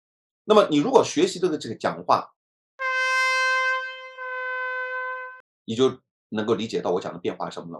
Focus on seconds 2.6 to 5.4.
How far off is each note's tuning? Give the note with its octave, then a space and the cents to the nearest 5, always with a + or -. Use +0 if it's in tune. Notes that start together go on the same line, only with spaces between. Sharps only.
C5 -15
C5 -45